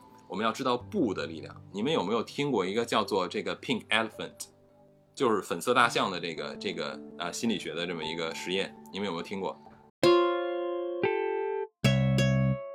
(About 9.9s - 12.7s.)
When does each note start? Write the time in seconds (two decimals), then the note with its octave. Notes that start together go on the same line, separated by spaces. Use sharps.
10.03 F4 C5 C#5
11.03 G4 A4
11.84 C2 C#5 E5
12.18 C#5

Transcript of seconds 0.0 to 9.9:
我们要知道不的力量。你们有没有听过一个叫做这个 pink elephant，就是粉色大象的这个这个啊心理学的这么一个实验？你们有没有听过？